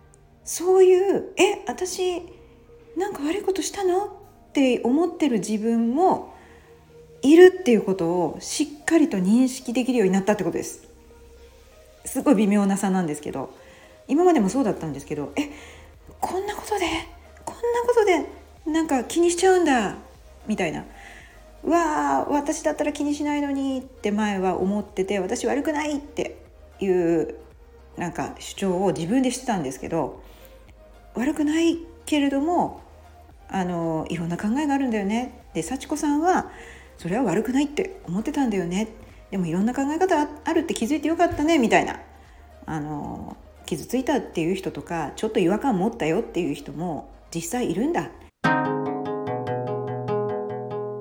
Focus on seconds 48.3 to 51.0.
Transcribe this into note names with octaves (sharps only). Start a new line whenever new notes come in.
D3 C4 D#4
G#3
D3
G#3
B2
B2
G#3
B2
G#3
B2
B2
G#3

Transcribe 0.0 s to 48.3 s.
そういう「え私なんか悪いことしたの?」って思ってる自分もいるっていうことをしっかりと認識できるようになったってことです。すごい微妙な差なんですけど今までもそうだったんですけどえこんなことでこんなことでなんか気にしちゃうんだ。みたいな。うわー私だったら気にしないのにって前は思ってて私悪くないっていうなんか主張を自分でしてたんですけど悪くないけれどもあのいろんな考えがあるんだよね。で幸子さんはそれは悪くないって思ってたんだよね。でもいろんな考え方あるって気づいてよかったねみたいな。あの傷ついたっていう人とかちょっと違和感持ったよっていう人も実際いるんだ。